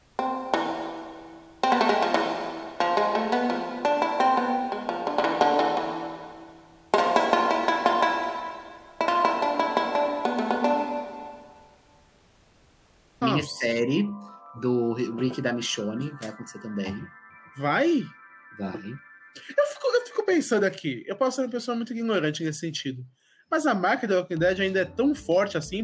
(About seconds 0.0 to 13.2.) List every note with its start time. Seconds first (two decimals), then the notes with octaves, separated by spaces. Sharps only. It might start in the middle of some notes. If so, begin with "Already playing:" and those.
0.19 C4
0.54 E3
1.63 C4
1.72 B3
1.81 A3
1.89 G#3
2.02 F3
2.14 E3
2.80 F3
2.97 G#3
3.15 A3
3.32 B3
3.50 F3
3.85 D4
4.02 E4
4.20 C4
4.37 B3
4.72 G#3
4.89 F3
5.07 D3
5.18 D3
5.24 E3
5.41 D3
5.59 E3
5.77 E3
6.94 G#3
6.98 F3
7.16 E4
7.33 F4
7.51 E4
7.68 E4
7.86 F4
8.02 E4
9.01 E4
9.08 F4
9.25 E4
9.42 D4
9.59 E4
9.77 E4
9.95 D4
10.25 B3
10.38 A3
10.51 B3
10.64 D4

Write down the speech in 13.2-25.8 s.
minissérie do Rick da Michonne vai acontecer também. Vai? Vai. Eu fico, eu fico pensando aqui. Eu posso ser uma pessoa muito ignorante nesse sentido. Mas a marca The Walking Dead ainda é tão forte assim